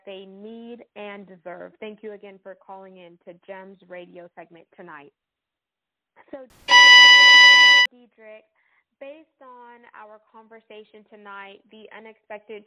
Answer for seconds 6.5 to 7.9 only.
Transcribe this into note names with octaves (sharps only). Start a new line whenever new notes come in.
B5